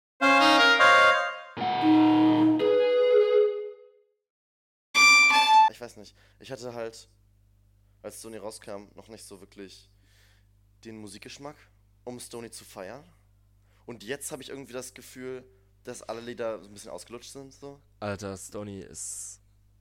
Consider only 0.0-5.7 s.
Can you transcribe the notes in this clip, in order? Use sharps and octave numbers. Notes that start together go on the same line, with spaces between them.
C#4 C5 F5
D#4
A#4
C5 C#5 D#5 F5
A#2 F#5
D#4
G#4 B4
D6
A5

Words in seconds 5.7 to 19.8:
ich weiß nicht. Ich hatte halt, als Stoney rauskam, noch nicht so wirklich den Musikgeschmack, um Stoney zu feiern. Und jetzt habe ich irgendwie das Gefühl, dass alle Lieder so ein bisschen ausgelutscht sind. So. Alter, Stoney ist